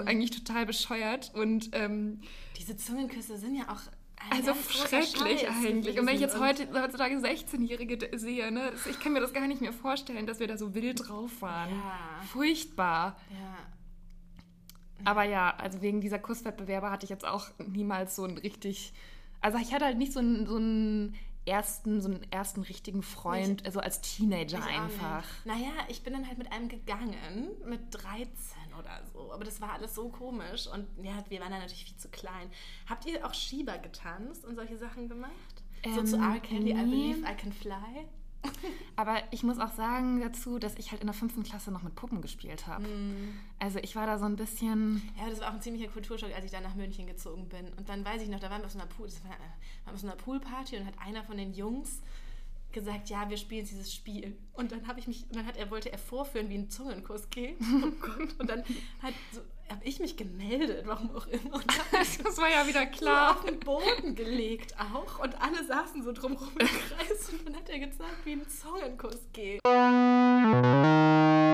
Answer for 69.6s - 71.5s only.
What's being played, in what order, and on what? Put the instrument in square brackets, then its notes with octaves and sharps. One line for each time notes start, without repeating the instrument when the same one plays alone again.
[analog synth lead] B3
A3
B2
B2
C#3
D#3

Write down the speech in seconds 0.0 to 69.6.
ist eigentlich total bescheuert und ähm, Diese Zungenküsse sind ja auch ein Also schrecklich Scheiß eigentlich. Und wenn ich jetzt heute, heutzutage 16-Jährige d- sehe, ne, ich kann mir das gar nicht mehr vorstellen, dass wir da so wild drauf waren. Ja. Furchtbar. Ja. Aber ja, also wegen dieser Kusswettbewerbe hatte ich jetzt auch niemals so einen richtig. Also ich hatte halt nicht so einen, so einen ersten, so einen ersten richtigen Freund, also als Teenager Ich einfach. Naja, ich bin dann halt mit einem gegangen, mit 13 oder so. Aber das war alles so komisch. Und ja, wir waren dann natürlich viel zu klein. Habt ihr auch Schieber getanzt und solche Sachen gemacht? so Ähm, zu R. Kelly, I nee. Believe I Can Fly? Aber ich muss auch sagen dazu, dass ich halt in der fünften Klasse noch mit Puppen gespielt habe. Mhm. Also ich war da so ein bisschen. Ja, das war auch ein ziemlicher Kulturschock, als ich dann nach München gezogen bin. Und dann weiß ich noch, da waren wir auf so einer, Pool, war, äh, waren wir auf so einer Poolparty und hat einer von den Jungs gesagt, ja, wir spielen dieses Spiel. Und dann habe ich mich, und dann hat er, wollte er vorführen, wie ein Zungenkuss geht. Oh Gott. Und dann hat, so, habe ich mich gemeldet, warum auch immer. Und Das war ja wieder so klar. auf den Boden gelegt auch. Und alle saßen so drumherum im Kreis. Und dann hat er gezeigt, wie ein Zungenkuss geht.